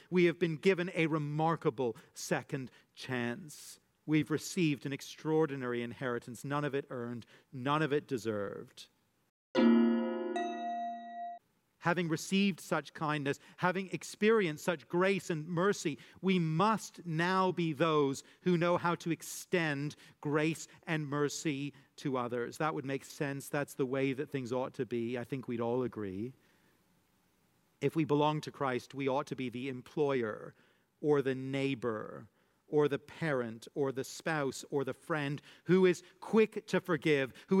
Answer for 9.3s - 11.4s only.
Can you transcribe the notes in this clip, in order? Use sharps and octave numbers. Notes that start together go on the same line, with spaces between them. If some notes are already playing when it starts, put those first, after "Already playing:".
A#3 C4 D#4 F4 F#4 C5
F5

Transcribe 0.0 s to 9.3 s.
We have been given a remarkable second chance. We've received an extraordinary inheritance, none of it earned, none of it deserved.